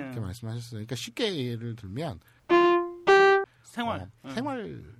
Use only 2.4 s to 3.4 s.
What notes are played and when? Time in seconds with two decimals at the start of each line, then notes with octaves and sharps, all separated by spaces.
2.50 F4
3.07 G4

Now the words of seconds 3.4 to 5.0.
생활. 어, 응. 생활